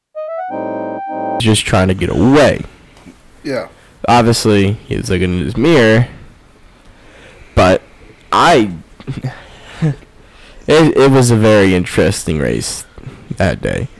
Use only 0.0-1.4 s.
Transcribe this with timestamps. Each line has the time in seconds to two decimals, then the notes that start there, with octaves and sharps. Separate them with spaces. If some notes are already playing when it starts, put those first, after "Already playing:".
0.16 D#5
0.28 E5
0.38 F#5
0.50 A2 G3 C4 D#4 G5
1.09 A2 G3 C4 D#4